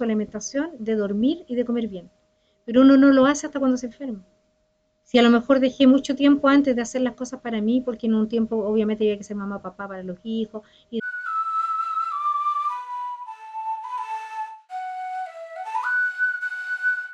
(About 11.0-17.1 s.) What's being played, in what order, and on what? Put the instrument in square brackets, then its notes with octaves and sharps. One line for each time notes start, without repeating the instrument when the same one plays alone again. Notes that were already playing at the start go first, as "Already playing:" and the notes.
Already playing: [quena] F#6
E6
D6
B5
A5
B5
A5
F#5
E5
F#5
A5
B5
F#6
F#6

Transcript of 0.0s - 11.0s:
alimentación, de dormir y de comer bien. Pero uno no lo hace hasta cuando se enferma. Si a lo mejor dejé mucho tiempo antes de hacer las cosas para mí, porque en un tiempo obviamente había que ser mamá, papá para los hijos, y